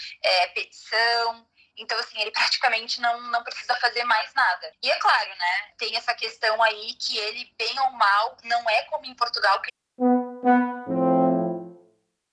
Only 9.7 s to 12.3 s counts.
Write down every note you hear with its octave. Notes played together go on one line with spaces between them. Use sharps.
B3
B3
A2 F3 C4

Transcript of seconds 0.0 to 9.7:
é, petição, então, assim, ele praticamente não, não precisa fazer mais nada. E é claro, né? Tem essa questão aí que ele, bem ou mal, não é como em Portugal, que